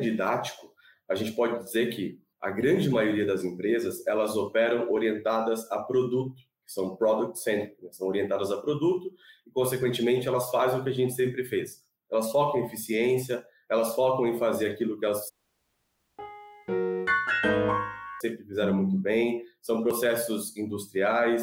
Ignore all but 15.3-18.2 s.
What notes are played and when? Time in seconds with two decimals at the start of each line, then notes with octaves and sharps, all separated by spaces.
16.19 G#4
16.68 F#3 A#4
17.07 C#6 F#6 A6 C7
17.27 F6 F#6 G#6 A#6 E7
17.43 G#1 A3 D#4 B4 G6 G7
17.68 A#5 C6 C#6